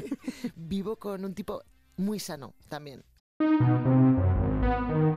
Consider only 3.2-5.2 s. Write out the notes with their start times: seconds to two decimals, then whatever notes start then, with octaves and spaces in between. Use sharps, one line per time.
3.40 D#4
3.60 B2
3.85 C3
4.17 F#2
4.35 G#1
4.63 B3
4.89 D#3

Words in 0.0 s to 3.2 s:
Vivo con un tipo muy sano también.